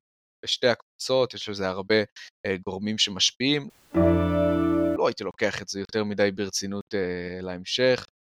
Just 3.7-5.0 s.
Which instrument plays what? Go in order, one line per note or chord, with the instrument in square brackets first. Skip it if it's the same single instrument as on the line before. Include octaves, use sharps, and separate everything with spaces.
[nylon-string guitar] F2 [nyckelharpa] D4 A4 [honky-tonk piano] E4 D5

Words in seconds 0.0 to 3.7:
לשתי הקבוצות, יש לזה הרבה אה, גורמים שמשפיעים.